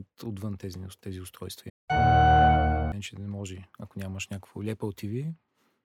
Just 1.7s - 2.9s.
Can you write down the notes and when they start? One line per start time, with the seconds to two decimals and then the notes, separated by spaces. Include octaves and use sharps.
1.90 D#2 A#2 F#5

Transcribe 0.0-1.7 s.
от, отвън тези, тези устройства.